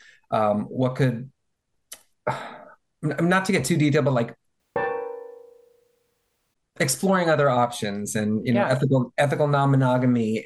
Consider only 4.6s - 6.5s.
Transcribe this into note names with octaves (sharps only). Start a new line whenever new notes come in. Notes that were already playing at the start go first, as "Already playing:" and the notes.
A#4 B4 C#5 G5 A5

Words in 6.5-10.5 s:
exploring other options and you know yeah. ethical ethical non-monogamy.